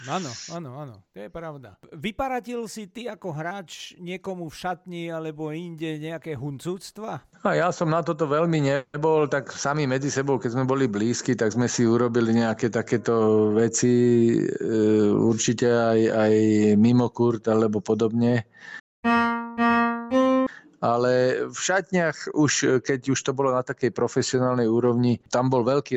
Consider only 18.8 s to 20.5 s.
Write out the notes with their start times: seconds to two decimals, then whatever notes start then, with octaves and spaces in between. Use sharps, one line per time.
19.04 A#3
19.58 A#3
20.11 C4